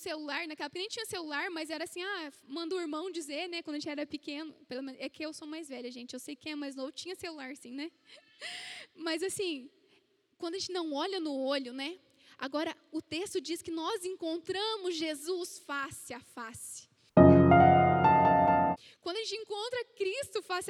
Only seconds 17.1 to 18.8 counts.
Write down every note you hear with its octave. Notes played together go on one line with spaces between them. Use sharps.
F#2 C#3 F3 D#5
F5
F#5
A5
A5
A5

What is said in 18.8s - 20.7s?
Quando a gente encontra Cristo face